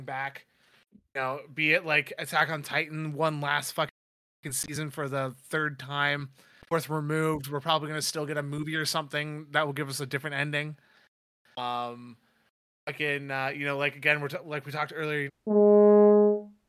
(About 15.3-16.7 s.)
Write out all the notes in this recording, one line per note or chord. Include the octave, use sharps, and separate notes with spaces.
G#3